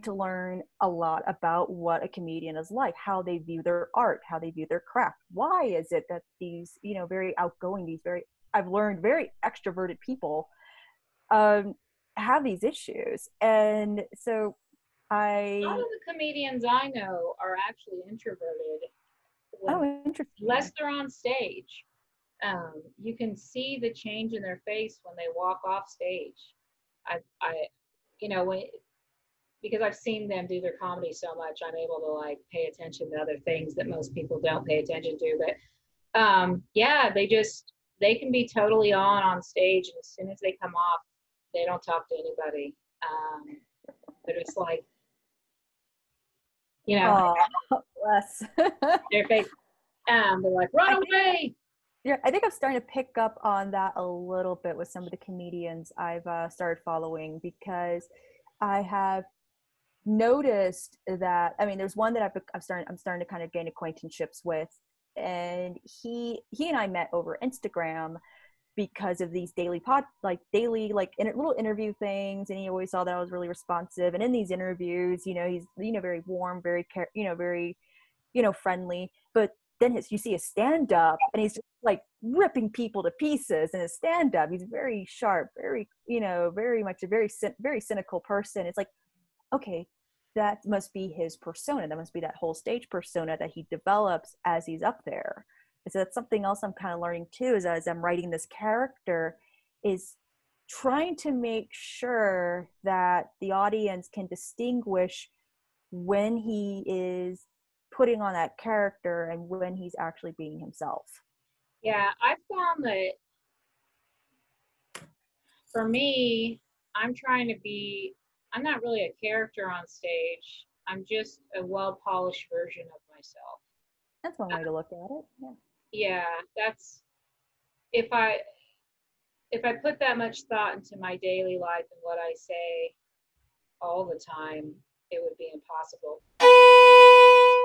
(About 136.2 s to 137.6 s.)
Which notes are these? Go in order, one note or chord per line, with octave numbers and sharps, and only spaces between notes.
B4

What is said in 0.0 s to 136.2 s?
to learn a lot about what a comedian is like, how they view their art, how they view their craft. Why is it that these, you know, very outgoing, these very, I've learned very extroverted people um, have these issues. And so I, A lot of the comedians I know are actually introverted. Oh, interesting. unless they're on stage. Um, you can see the change in their face when they walk off stage. I, I, you know, when because I've seen them do their comedy so much, I'm able to like pay attention to other things that most people don't pay attention to. But um, yeah, they just they can be totally on on stage, and as soon as they come off, they don't talk to anybody. Um, they're just like, you know, Oh, bless. their face. Um, they're like, run away. yeah, I think I'm starting to pick up on that a little bit with some of the comedians I've uh, started following because I have noticed that. I mean, there's one that I've, I'm starting. I'm starting to kind of gain acquaintanceships with, and he he and I met over Instagram because of these daily pod like daily like in, little interview things and he always saw that i was really responsive. And in these interviews you know he's you know very warm very care you know very you know friendly. But then his, you see a stand up and he's just like ripping people to pieces in his stand up he's very sharp very you know very much a very very cynical person. It's like okay that must be his persona. That must be that whole stage persona that he develops as he's up there so that's something else i'm kind of learning too is as i'm writing this character is trying to make sure that the audience can distinguish when he is putting on that character and when he's actually being himself. Yeah, I found that for me, I'm trying to be, I'm not really a character on stage. I'm just a well polished version of myself. That's one way uh, to look at it. Yeah. Yeah, that's if I if I put that much thought into my daily life and what I say all the time, it would be impossible.